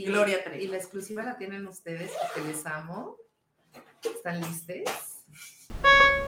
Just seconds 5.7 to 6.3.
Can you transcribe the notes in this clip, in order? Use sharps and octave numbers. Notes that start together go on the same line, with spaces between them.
C#5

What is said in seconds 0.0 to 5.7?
Gloria. Y la exclusiva la tienen ustedes porque les amo. ¿Están listos?